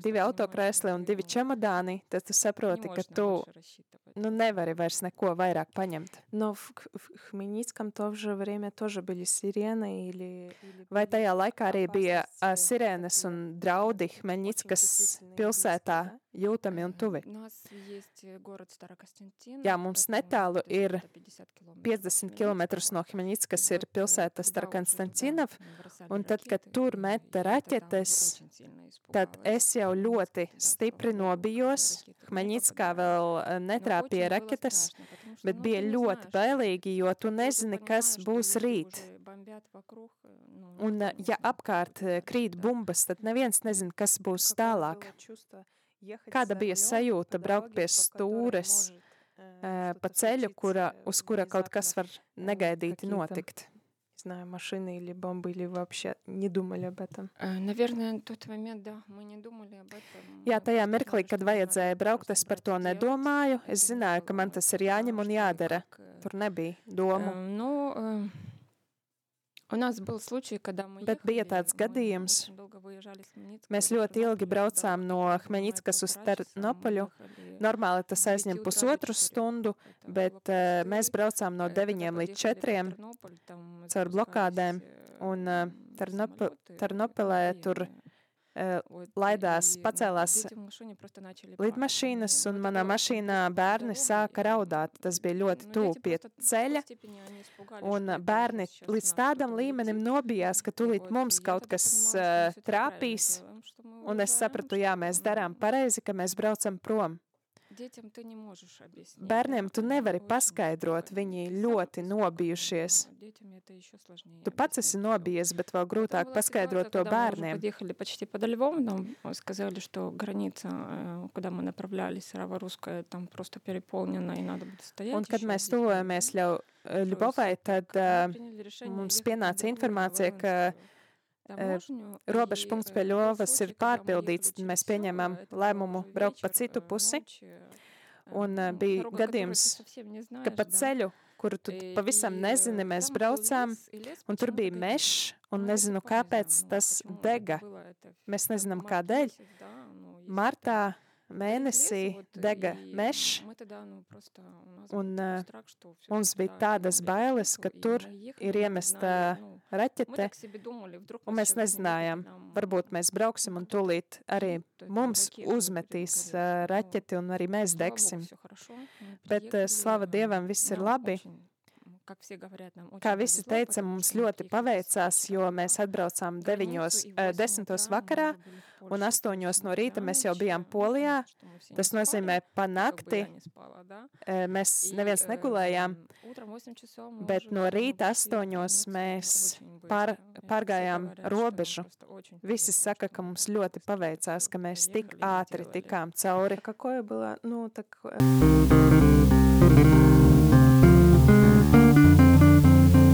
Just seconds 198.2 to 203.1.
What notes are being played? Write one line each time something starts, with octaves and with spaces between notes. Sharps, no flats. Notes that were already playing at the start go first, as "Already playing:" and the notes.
Already playing: C3
C2 D#3
C3 D#3
D#3
C2 D3
C3
C2 F3
D#3
D3
D#3
C3
D2
C3
D2 F3
C3
G#3
D2
D3 A#3
D4
F2
C4
D3
D4
F2 C4
D3 C4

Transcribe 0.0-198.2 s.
divi autokrēsli un divi čemodāni, tad tu saproti, ka tu nu, nevari vairs neko vairāk paņemt. Но в, в Хмельницком в то же время тоже были сирены или... Vai tajā laikā arī bija uh, sirēnas un draudi Hmeļņickas pilsētā Jūtami un tuvi. Jā, mums netālu ir 50 km no Hmeņickas, kas ir pilsēta Starkonstantinov, un tad, kad tur meta raķetes, tad es jau ļoti stipri nobijos. Hmeņickā vēl netrāpīja raķetes, bet bija ļoti bailīgi, jo tu nezini, kas būs rīt. Un ja apkārt krīt bumbas, tad neviens nezin, kas būs tālāk. Kāda bija sajūta braukt pie stūres pa ceļu, kura, uz kura kaut kas var negaidīti notikt? знаю, машины или бомбы, или вообще не думали об этом? Наверное, на тот момент, да, мы не думали об этом. Jā, tajā mirklī, kad vajadzēja braukt, es par to nedomāju. Es zināju, ka man tas ir jāņem un jādara. Tur nebija domu. Ну, Bet bija tāds gadījums, mēs ļoti ilgi braucām no Hmeņickas uz Ternopoļu. Normāli tas aizņem pusotru stundu, bet mēs braucām no 9 līdz 4 caur blokādēm. Un Ternopolē tur laidās, pacēlās lidmašīnas, un manā mašīnā bērni sāka raudāt. Tas bija ļoti tuvu pie ceļa, un bērni līdz tādam līmenim nobijās, ka tūlīt mums kaut kas trāpīs, un es sapratu, jā, mēs darām pareizi, ka mēs braucam prom. Bērniem tu nevari paskaidrot, viņi ļoti nobijušies. Tu pats esi nobijies, bet vēl grūtāk paskaidrot to bērniem. Un kad mēs tuvojamies Ļubovai, tad э, mums pienāca informācija, ka robežas punkts pie Ļovas ir pārpildīts, tad mēs pieņēmām lēmumu braukt pa citu pusi. Un bija gadījums, ka pa ceļu, kuru tu pavisam nezini, mēs braucām, un tur bija mešs, un nezinu, kāpēc tas dega. Mēs nezinām, kādēļ. Martā mēnesī dega mežs, un uh, mums bija tādas bailes, ka tur ir iemesta raķete, un mēs nezinājām, varbūt mēs brauksim un tūlīt arī mums uzmetīs raķeti un arī mēs degsim. Bet slava Dievam, viss ir labi. Kā visi teica, mums ļoti paveicās, jo mēs atbraucām 9, 10 vakarā un 8 no rīta mēs jau bijām Polijā. Tas nozīmē pa nakti. Mēs neviens negulējām, bet no rīta 8 mēs pār, pārgājām robežu. Visi saka, ka mums ļoti paveicās, ka mēs tik ātri tikām cauri. Какое было, ну, так,